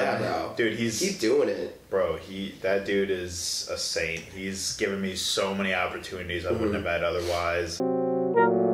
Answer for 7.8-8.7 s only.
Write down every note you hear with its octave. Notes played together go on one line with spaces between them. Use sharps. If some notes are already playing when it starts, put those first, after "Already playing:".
Already playing: C3 F#3 C4
A#2 F#3 A3 A#4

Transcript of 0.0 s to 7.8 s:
Yeah, bro. Dude, he's- keep doing it. Bro, he that dude is a saint. He's given me so many opportunities I wouldn't have had otherwise.